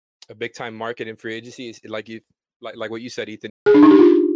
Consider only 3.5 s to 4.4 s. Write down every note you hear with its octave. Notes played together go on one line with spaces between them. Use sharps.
G#4
D4
D#4
G4
F4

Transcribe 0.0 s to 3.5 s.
a big time market in free agency is like you, like like what you said, Ethan.